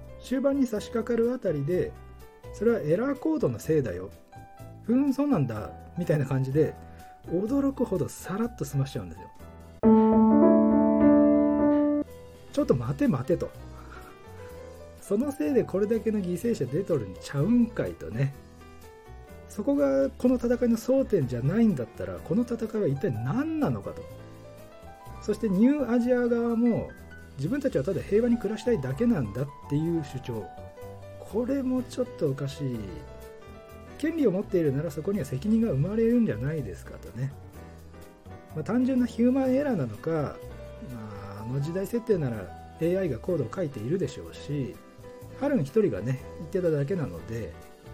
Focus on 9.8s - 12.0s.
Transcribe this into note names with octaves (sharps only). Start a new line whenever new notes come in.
A3
A3
D4
E4
D4
D4
D4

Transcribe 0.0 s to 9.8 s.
終盤に差し掛かるあたりでそれはエラーコードのせいだよ。ふんそうなんだ。みたいな感じで驚くほどさらっと済ましちゃうんですよ。